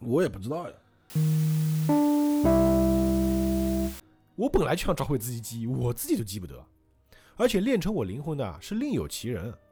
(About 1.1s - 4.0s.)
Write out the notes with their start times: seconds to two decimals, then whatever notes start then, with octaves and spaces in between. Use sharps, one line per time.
1.15 D#3
1.89 D4
2.44 C2 G3 E4 E5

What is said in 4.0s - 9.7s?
我本来就想找回自己记忆，我自己都记不得，而且练成我灵魂的啊是另有其人，